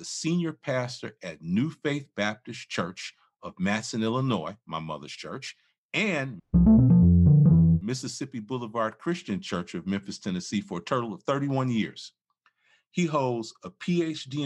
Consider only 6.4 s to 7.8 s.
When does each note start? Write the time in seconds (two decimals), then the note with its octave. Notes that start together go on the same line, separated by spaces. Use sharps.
6.54 C2 F3
6.66 A3
6.78 B2 C4
6.90 F3
7.02 F2
7.26 D3
7.46 F3
7.50 F2 E3